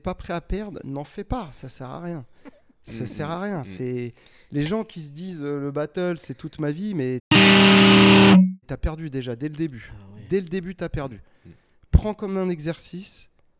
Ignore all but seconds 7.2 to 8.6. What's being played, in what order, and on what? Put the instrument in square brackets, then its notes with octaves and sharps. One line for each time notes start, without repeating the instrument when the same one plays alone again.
[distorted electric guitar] G3 D#4